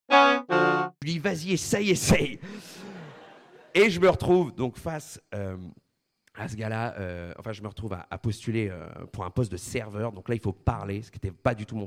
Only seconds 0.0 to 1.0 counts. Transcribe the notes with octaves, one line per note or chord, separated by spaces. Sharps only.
B3 C#4
D3 F3 F#4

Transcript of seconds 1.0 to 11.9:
lui dis, vas-y, essaye, essaye. Et je me retrouve donc face euh, à ce gars-là, euh, enfin je me retrouve à, à postuler euh, pour un poste de serveur. Donc là, il faut parler, ce qui n'était pas du tout mon